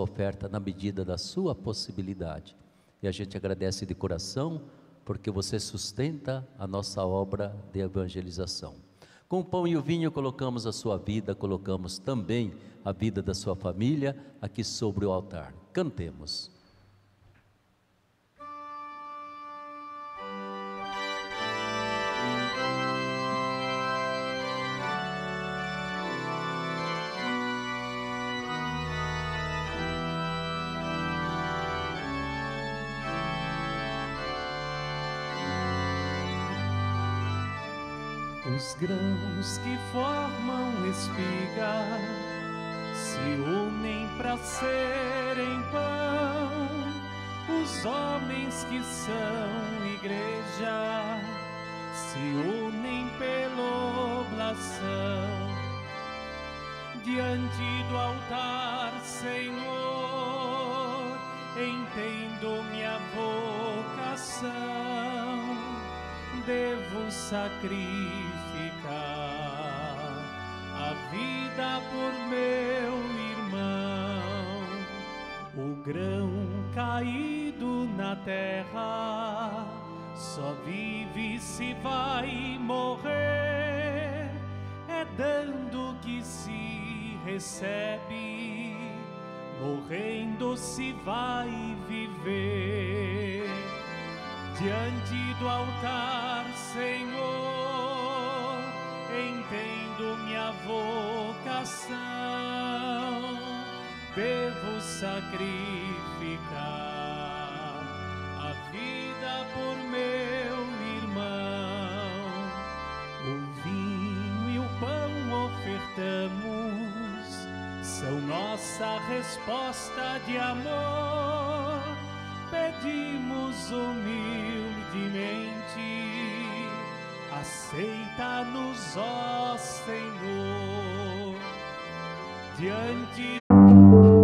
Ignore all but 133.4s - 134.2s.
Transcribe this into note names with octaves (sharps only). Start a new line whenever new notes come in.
G2
G2
A3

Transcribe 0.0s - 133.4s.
oferta na medida da sua possibilidade. E a gente agradece de coração, porque você sustenta a nossa obra de evangelização. Com o pão e o vinho colocamos a sua vida, colocamos também a vida da sua família aqui sobre o altar. Cantemos. Grãos que formam espiga se unem para serem pão. Os homens que são igreja se unem pela oblação. Diante do altar, Senhor, entendo minha vocação devo sacrificar a vida por meu irmão. O grão caído na terra só vive se vai morrer. É dando que se recebe, morrendo se vai viver. Diante do altar, Senhor, entendo minha vocação, devo sacrificar a vida por meu irmão. O vinho e o pão ofertamos, são nossa resposta de amor. Pedimos humildemente aceita-nos, ó Senhor, diante